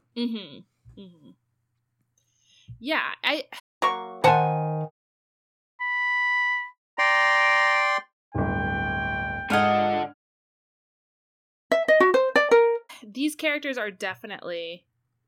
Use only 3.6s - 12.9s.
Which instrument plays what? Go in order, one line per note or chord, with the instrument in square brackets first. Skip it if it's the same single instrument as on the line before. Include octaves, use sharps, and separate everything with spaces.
[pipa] F#3 A#3 C#6
[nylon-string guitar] D#3 G#5 [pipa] C5 F#5 A5
[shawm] B5
[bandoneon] D5 G5 C6 [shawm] A#5
[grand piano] D1 G1 [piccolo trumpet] G5
[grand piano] G#2 F6 G#6 [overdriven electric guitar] D3 F#5 [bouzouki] F4 A4 D#5
[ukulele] E5
D#5
F#4
C5
D5
A#4